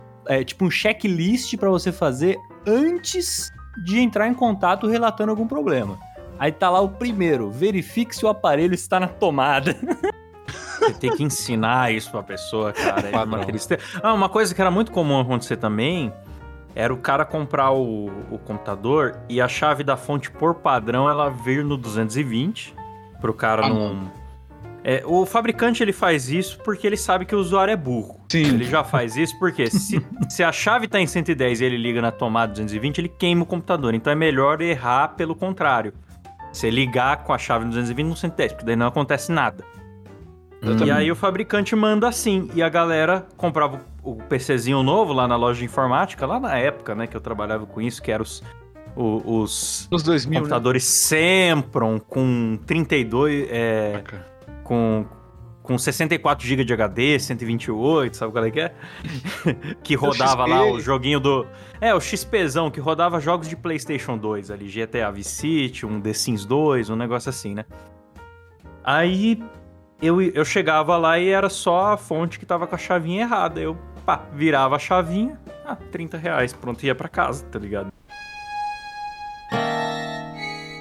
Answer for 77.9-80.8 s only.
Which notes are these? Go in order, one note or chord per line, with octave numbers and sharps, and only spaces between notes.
G#5
D#3 A#3 C#4 E5 A5 A#6
G#4 B6 C#7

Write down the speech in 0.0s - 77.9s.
é, tipo um checklist para você fazer antes de entrar em contato relatando algum problema. Aí tá lá o primeiro, verifique se o aparelho está na tomada. Você tem que ensinar isso pra pessoa, cara. É uma tristeza. Ah, uma coisa que era muito comum acontecer também era o cara comprar o, o computador e a chave da fonte por padrão ela vir no 220 pro cara Ah, não. É, o fabricante ele faz isso porque ele sabe que o usuário é burro. Sim. Ele já faz isso porque se, se a chave tá em 110 e ele liga na tomada 220, ele queima o computador. Então é melhor errar pelo contrário. Você ligar com a chave no 220 no 110, porque daí não acontece nada. E aí o fabricante manda assim, e a galera comprava o PCzinho novo lá na loja de informática, lá na época, né, que eu trabalhava com isso, que eram os, os Nos 2000, né? computadores Sempron com 32, é, com, com 64 GB de HD, 128, sabe qual é que é? que rodava lá o joguinho do... É, o XPzão, que rodava jogos de Playstation 2 ali, GTA Vice City, um The Sims 2, um negócio assim, né? Aí eu, eu chegava lá e era só a fonte que tava com a chavinha errada. Eu, pá, virava a chavinha, ah, 30 reais, pronto, ia pra casa, tá ligado?